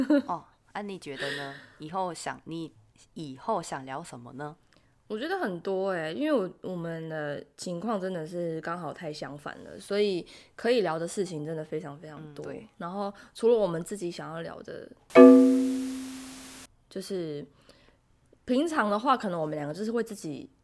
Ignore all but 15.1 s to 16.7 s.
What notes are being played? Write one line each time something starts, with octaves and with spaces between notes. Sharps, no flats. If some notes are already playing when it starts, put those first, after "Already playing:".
C4 F#4 B4 E5